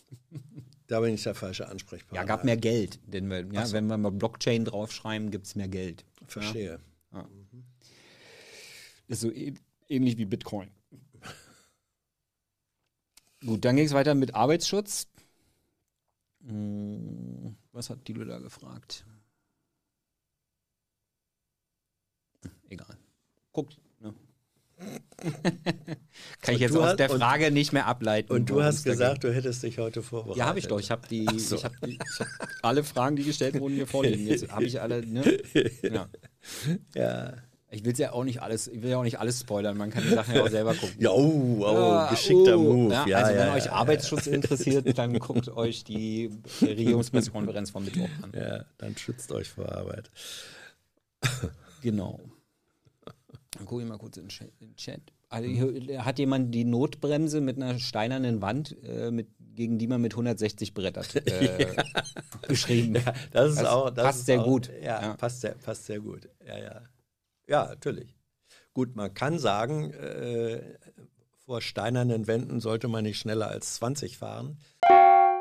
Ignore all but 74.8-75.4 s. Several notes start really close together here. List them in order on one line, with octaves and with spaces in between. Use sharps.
F5 G5 F#4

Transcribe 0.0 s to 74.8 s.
Da bin ich der falsche Ansprechpartner. Ja, gab mehr Geld. Denn wir, ja, so. wenn wir mal Blockchain draufschreiben, gibt es mehr Geld. Verstehe. Ist so ähnlich wie Bitcoin. Gut, dann ging es weiter mit Arbeitsschutz. Hm, Was hat Dilo da gefragt? Egal. Guckt. Ne? Kann ich jetzt aus der und- Frage nicht mehr ableiten. Und du hast gesagt, du hättest dich heute vorbereitet. Ja, habe ich doch. Ich habe die, so. ich hab die, ich hab alle Fragen, die gestellt wurden, hier vorliegen. Jetzt habe ich alle, ne? Ja. Ja. Ich will ja auch nicht alles, ich will ja auch nicht alles spoilern. Man kann die Sachen ja auch selber gucken. Ja, oh, oh Ah, geschickter oh. Move. Ja, Ja, also wenn ja, euch ja, Arbeitsschutz interessiert, dann guckt euch die Regierungspressekonferenz vom Mittwoch an. Ja, dann schützt euch vor Arbeit. Genau. Dann gucke ich mal kurz in den Chat. Also hat jemand die Notbremse mit einer steinernen Wand, äh, mit, gegen die man mit 160 brettert, äh, beschrieben. Das ist Das auch. Das passt sehr auch, gut. Ja, Ja. Passt, sehr, passt sehr gut. Ja, ja. Ja, natürlich. Gut, man kann sagen, äh, vor steinernen Wänden sollte man nicht schneller als 20 fahren.